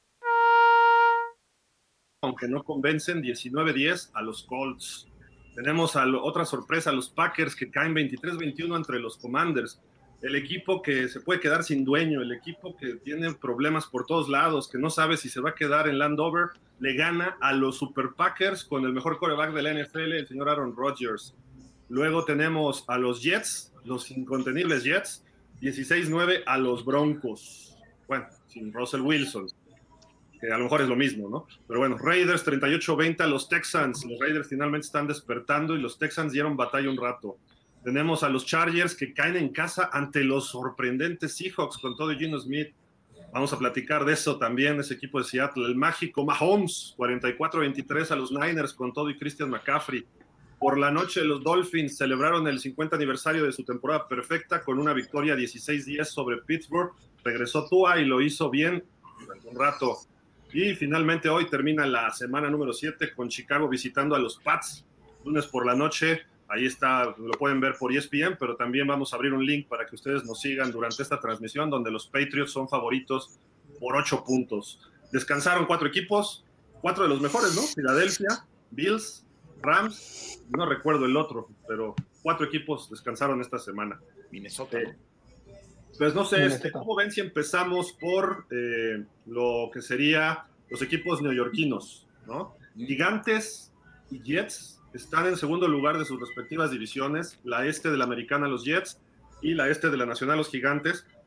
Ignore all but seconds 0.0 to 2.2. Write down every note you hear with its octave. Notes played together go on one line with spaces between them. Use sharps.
A#4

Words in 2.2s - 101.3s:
aunque no convencen, 19-10 a los Colts. Tenemos a otra sorpresa, a los Packers que caen 23-21 entre los Commanders. El equipo que se puede quedar sin dueño, el equipo que tiene problemas por todos lados, que no sabe si se va a quedar en Landover, le gana a los Super Packers con el mejor coreback de la NFL, el señor Aaron Rodgers. Luego tenemos a los Jets, los incontenibles Jets, 16-9 a los Broncos. Bueno, sin Russell Wilson, que a lo mejor es lo mismo, ¿no? Pero bueno, Raiders 38-20 a los Texans. Los Raiders finalmente están despertando y los Texans dieron batalla un rato. Tenemos a los Chargers que caen en casa ante los sorprendentes Seahawks con todo Gino Smith. Vamos a platicar de eso también, ese equipo de Seattle. El mágico Mahomes, 44-23 a los Niners con todo y Christian McCaffrey. Por la noche los Dolphins celebraron el 50 aniversario de su temporada perfecta con una victoria 16-10 sobre Pittsburgh. Regresó Tua y lo hizo bien durante un rato. Y finalmente hoy termina la semana número 7 con Chicago visitando a los Pats. Lunes por la noche, ahí está, lo pueden ver por ESPN, pero también vamos a abrir un link para que ustedes nos sigan durante esta transmisión donde los Patriots son favoritos por 8 puntos. Descansaron cuatro equipos, cuatro de los mejores, ¿no? Filadelfia, Bills, Rams, no recuerdo el otro, pero cuatro equipos descansaron esta semana. Minnesota. Pues no sé, este, ¿cómo ven si empezamos por eh, lo que sería los equipos neoyorquinos, ¿no? Gigantes y Jets están en segundo lugar de sus respectivas divisiones, la este de la americana los Jets y la este de la nacional los Gigantes.